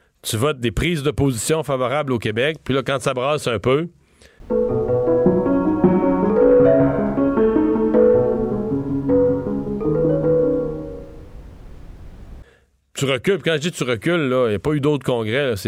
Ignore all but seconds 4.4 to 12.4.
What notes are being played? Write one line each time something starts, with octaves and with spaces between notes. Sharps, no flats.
A3 B4
B2 A4
B2 B4
E4 B4
F#3
C#4
G#2
F#3
C#4
G#3
A4
B4
C#4
B4
C#3
C#5 E5
C#2
G#3
C#4
A3
D#4
A3
A3 B4 D#5
B2
A3
G#3
C#3
C#3
F#2 B4
C#3
G#3
G#3
A4
D#2
B4
D#3 C#5
D#2 B4
C#4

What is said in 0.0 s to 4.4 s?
tu votes des prises de position favorables au Québec, puis là, quand ça brasse un peu,